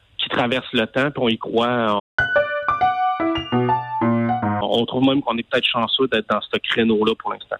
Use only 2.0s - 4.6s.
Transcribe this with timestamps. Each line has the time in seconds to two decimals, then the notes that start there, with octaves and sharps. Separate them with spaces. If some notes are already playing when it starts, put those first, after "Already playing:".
2.18 F#6
2.36 D5
2.68 D6
2.81 F#5
3.20 E4
3.35 F7
3.52 B2
3.69 A5
4.01 A#2
4.29 F#5
4.42 G#2